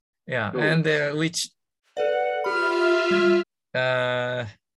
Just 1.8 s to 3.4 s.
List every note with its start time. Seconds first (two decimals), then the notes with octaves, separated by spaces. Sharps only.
1.97 A4 B4 D5 F#5
2.44 F4 G4 E5 F5 B5 F6
3.11 G3 G#6